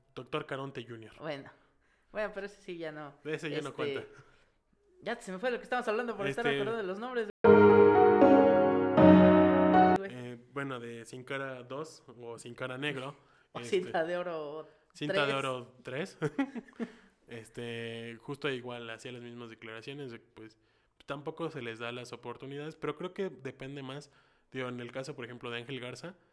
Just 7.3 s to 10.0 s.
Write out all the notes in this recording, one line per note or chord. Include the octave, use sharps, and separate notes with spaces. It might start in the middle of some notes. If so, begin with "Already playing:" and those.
G#2 G#3 A#4
G#4
F#4
C#4
F#2 F#3 D#4
F#4